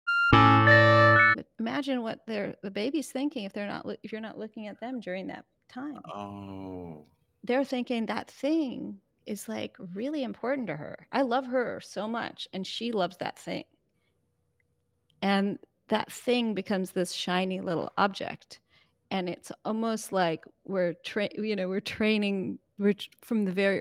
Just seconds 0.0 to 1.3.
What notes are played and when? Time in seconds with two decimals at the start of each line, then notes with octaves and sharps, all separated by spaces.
0.08 F6
0.33 A2 C#4 D6 E6
0.67 D5 A6 A#6
1.16 F#6 C#7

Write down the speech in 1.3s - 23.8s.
But imagine what their the baby's thinking if they're not if you're not looking at them during that time. Oh, they're thinking that thing is like really important to her. I love her so much, and she loves that thing. And that thing becomes this shiny little object and it's almost like we're tra- you know we're training we're t- from the very